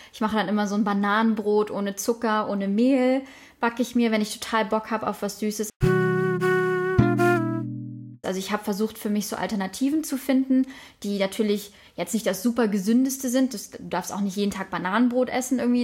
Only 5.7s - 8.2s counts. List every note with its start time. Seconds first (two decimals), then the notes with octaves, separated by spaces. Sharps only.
5.82 C3 E3 G3 F#4
6.40 F#4
6.98 B2 G#3 B3 D4 F4
7.17 F4
7.37 E4